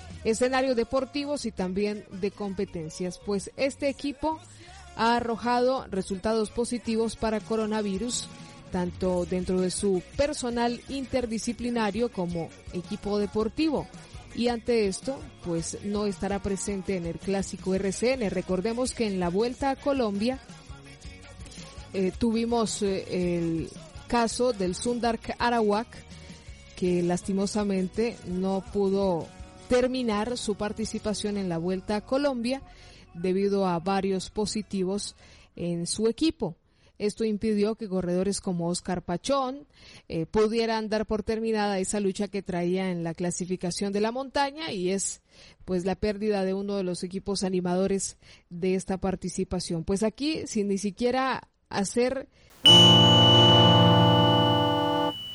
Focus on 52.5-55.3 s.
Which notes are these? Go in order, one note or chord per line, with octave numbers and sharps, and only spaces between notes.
G2 A#2 E3 F3 D4 F#7